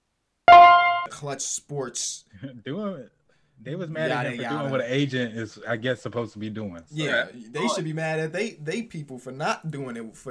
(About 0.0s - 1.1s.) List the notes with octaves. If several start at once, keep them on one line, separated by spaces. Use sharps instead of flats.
F5 C6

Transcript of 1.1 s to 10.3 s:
a Klutch sports. doing it. They was mad Yada, at him for yada. doing what an agent is, I guess, supposed to be doing. So, Yeah, they should be mad at they they people for not doing it for